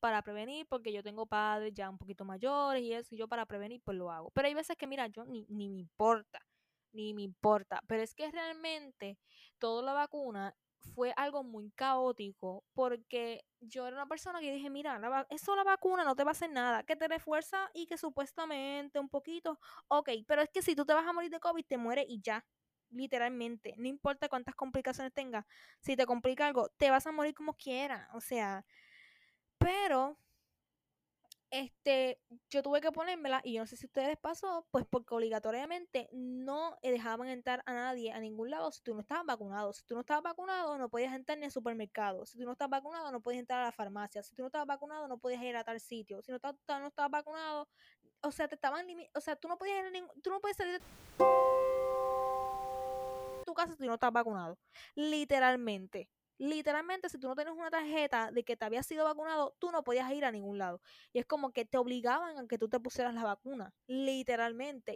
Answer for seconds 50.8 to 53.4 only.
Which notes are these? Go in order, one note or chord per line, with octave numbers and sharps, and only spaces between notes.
G4 C5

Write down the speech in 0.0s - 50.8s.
Para prevenir, porque yo tengo padres ya un poquito mayores y eso, y yo para prevenir, pues lo hago. Pero hay veces que, mira, yo ni, ni me importa, ni me importa. Pero es que realmente toda la vacuna fue algo muy caótico porque yo era una persona que dije, mira, la eso la vacuna no te va a hacer nada, que te refuerza y que supuestamente un poquito, ok, pero es que si tú te vas a morir de COVID, te mueres y ya literalmente, no importa cuántas complicaciones tengas, si te complica algo, te vas a morir como quiera, o sea, pero este, yo tuve que ponérmela y yo no sé si a ustedes pasó, pues porque obligatoriamente no dejaban entrar a nadie a ningún lado si tú no estabas vacunado. Si tú no estabas vacunado, no podías entrar ni al supermercado. Si tú no estabas vacunado, no podías entrar a la farmacia. Si tú no estabas vacunado, no podías ir a tal sitio. Si no, estabas, no estabas vacunado, o sea, te estaban o sea, tú no podías ir tú no puedes salir de